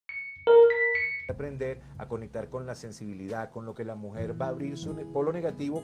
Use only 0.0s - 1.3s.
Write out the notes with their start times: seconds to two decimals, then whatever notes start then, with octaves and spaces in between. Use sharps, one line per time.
0.09 C#7
0.47 A#4
0.70 B6
0.95 C#7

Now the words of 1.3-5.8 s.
aprender a conectar con la sensibilidad, con lo que la mujer va a abrir su polo negativo